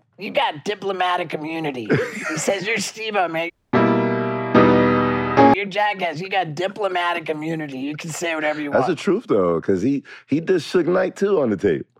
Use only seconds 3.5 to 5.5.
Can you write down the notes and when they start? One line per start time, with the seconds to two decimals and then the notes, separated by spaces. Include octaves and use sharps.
3.73 B2 G3 A#3 E4 A#4
4.54 E2 B2 G3 B3 D#4
5.37 A#2 A#3 C#4 G#4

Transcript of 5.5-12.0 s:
You're jackass. You got diplomatic immunity. You can say whatever you want. That's the truth though, because he he did Suge Knight too on the tape.